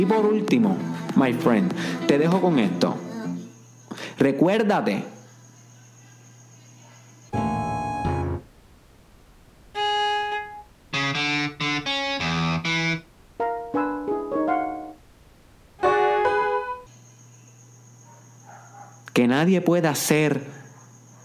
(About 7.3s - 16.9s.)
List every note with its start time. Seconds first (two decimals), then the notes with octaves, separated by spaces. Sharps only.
7.33 D#1 A1 D#2 D3 A3 A#3 G#5
8.04 F2 C#3 F3
9.76 G#4
10.94 C#3
11.15 D3
11.61 D3
11.86 C#4
12.20 E2
12.65 E3
13.40 A#4 F5 A#5
13.74 D4 B4 G#5 C6 E6
14.08 E4 G#4
14.32 D#4 G4 A#4 C#5
14.48 F5 F#5 C6
15.83 F#4 G#4 D5 C#6
16.25 B4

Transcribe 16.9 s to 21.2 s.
que nadie puede hacer